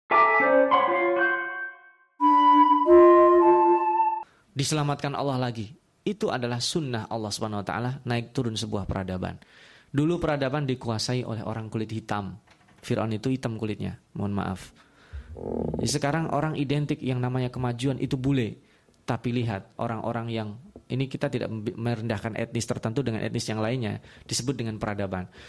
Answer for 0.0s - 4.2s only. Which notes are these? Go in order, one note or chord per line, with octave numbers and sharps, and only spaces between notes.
A4 E5 G#5 A#5 D6
C#4 C5 D5
C#5 F#5 B5 C6
F4 C#5 F5
F#4 C6 G6
D4 B5
F4 D#5
A5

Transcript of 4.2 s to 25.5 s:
diselamatkan Allah lagi. Itu adalah sunnah Allah Subhanahu wa taala naik turun sebuah peradaban. Dulu peradaban dikuasai oleh orang kulit hitam. Firaun itu hitam kulitnya, mohon maaf. Sekarang orang identik yang namanya kemajuan itu bule tapi lihat orang-orang yang ini kita tidak merendahkan etnis tertentu dengan etnis yang lainnya disebut dengan peradaban.